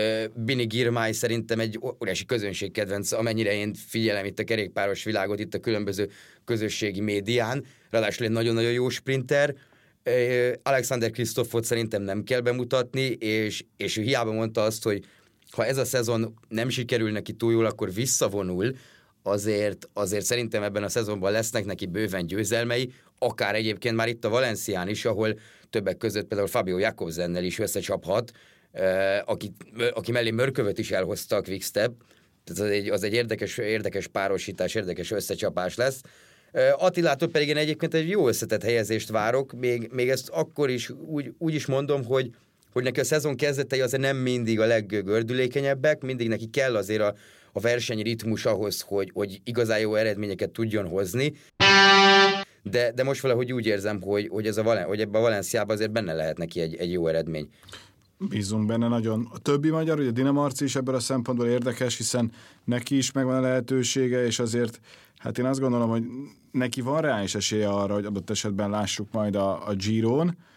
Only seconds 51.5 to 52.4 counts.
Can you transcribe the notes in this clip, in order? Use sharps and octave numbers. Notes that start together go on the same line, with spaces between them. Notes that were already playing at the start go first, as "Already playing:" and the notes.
G3